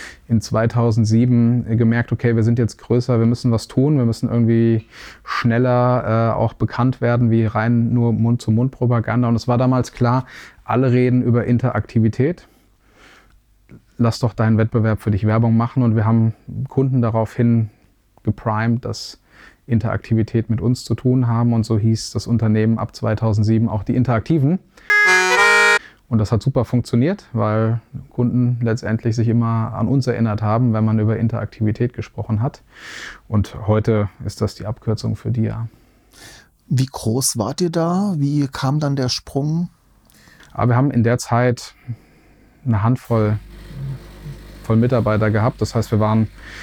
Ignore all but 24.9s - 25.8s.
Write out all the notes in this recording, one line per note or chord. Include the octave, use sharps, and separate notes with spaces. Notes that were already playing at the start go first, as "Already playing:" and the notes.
Already playing: G#4
F#3
B4
G#3 A#4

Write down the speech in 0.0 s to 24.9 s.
in 2007 gemerkt, okay, wir sind jetzt größer, wir müssen was tun, wir müssen irgendwie schneller äh, auch bekannt werden wie rein nur Mund-zu-Mund-Propaganda. Und es war damals klar, alle reden über Interaktivität. Lass doch deinen Wettbewerb für dich Werbung machen. Und wir haben Kunden daraufhin geprimed, dass Interaktivität mit uns zu tun haben. Und so hieß das Unternehmen ab 2007 auch die Interaktiven.